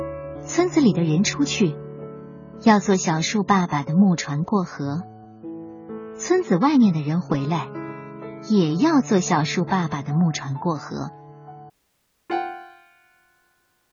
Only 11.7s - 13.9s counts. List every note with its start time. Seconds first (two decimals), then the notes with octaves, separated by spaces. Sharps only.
12.30 F4 F#5 G5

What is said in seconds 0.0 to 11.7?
村子里的人出去要坐小树爸爸的木船过河，村子外面的人回来也要坐小树爸爸的木船过河。